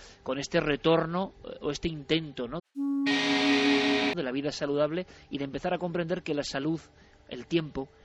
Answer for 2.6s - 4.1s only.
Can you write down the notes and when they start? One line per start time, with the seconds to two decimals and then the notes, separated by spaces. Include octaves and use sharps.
2.76 C#4
3.07 G#3 B3